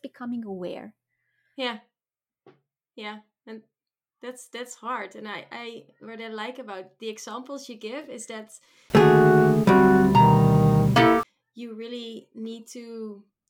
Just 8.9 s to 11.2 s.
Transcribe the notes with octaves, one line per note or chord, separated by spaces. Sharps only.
D3 D#3 A3 A#3 F#4 G#4
D2 F#3 G3 C4 F#4
B2 D#3 A#5
A#3 E4 G4 A4